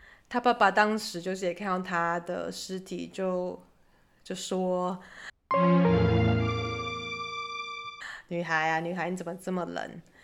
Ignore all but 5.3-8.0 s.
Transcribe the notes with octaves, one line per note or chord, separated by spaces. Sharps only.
F3 C#4 C#5 C6
E2 A2 A#4 F5
D6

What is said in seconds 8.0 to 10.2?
：“女孩啊，女孩，你怎么这么冷？”